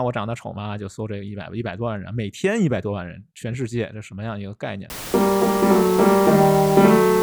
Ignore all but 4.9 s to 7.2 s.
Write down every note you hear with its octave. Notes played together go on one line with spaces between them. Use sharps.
G3 A#3
G3 A#3
G3
F#3 A3
G3 A#3
D#3 G3
G3
F#3 A3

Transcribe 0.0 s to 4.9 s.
我长得丑吗？”就搜这个一百一百多万人，每天一百多万人，全世界这什么样一个概念？